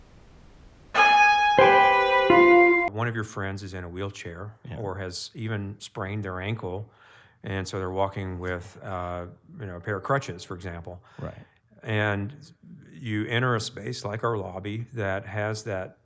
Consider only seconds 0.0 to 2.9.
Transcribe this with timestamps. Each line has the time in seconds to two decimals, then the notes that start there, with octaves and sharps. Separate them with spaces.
0.95 G#5
1.59 G4 B4 C5 G5
2.30 F4 F5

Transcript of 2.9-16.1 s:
one of your friends is in a wheelchair or has even sprained their ankle, and so they're walking with uh, you know a pair of crutches, for example. right. and you enter a space like our lobby that has that